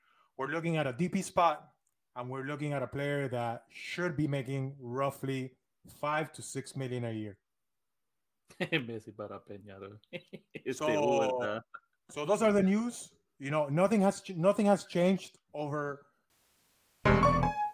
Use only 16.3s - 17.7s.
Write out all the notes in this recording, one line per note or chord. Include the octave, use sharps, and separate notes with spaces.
E1 G2 C3 G3 G#3
D5 C#6
G#5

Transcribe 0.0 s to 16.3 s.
we're looking at a DP spot, and we're looking at a player that should be making roughly five to six million a year. Messi para Peñarol. So- So those are the news. You know, nothing has ch- nothing has changed over